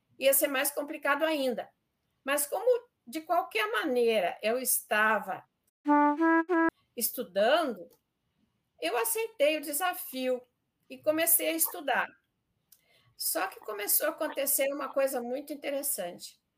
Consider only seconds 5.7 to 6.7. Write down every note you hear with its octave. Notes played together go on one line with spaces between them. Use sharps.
D4
E4
F#4
E4